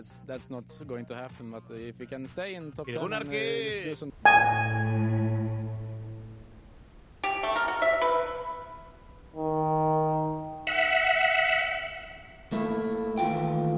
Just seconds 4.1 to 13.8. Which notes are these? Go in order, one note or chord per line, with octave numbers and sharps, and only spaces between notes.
A2 G#5
G4
A3
A#4
F#4
E5
B4
D#3
E5 F#5
A3 A#3 E4
D#2 E3 A3 F4 G5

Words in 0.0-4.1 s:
it's, that's not going to happen. But uh, if we can stay in top Y 10 Gunnar and uh, do some